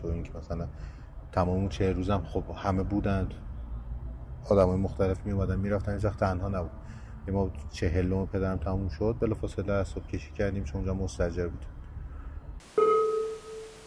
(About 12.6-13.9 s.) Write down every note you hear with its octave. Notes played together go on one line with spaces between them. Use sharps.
A4